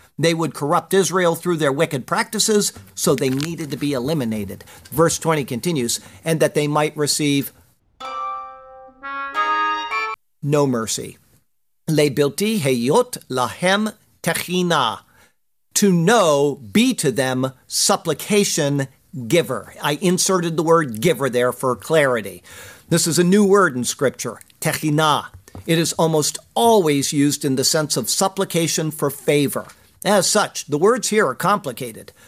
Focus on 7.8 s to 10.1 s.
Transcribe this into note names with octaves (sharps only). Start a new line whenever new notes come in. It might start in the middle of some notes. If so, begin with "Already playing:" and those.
C4 D6
C#4
D#4 G#4 C#5 A#5
A4 C#6 D7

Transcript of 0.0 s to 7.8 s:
They would corrupt Israel through their wicked practices, so they needed to be eliminated. Verse 20 continues, and that they might receive